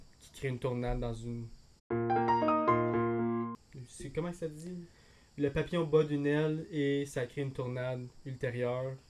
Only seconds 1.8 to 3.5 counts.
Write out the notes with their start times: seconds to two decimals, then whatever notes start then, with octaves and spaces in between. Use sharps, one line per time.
1.90 A#2
2.10 G5
2.16 A#3
2.28 A#5
2.42 D#4
2.48 D#6
2.67 A#2 C6
2.93 A#2
3.19 A#3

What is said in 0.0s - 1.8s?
qui crée une tornade dans une.